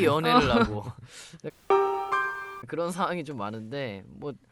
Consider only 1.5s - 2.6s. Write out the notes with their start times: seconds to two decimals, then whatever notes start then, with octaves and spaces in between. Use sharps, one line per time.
1.70 G4 G5 A#5 E6
2.12 C6 D6 G6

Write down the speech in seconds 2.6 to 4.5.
그런 상황이 좀 많은데 뭐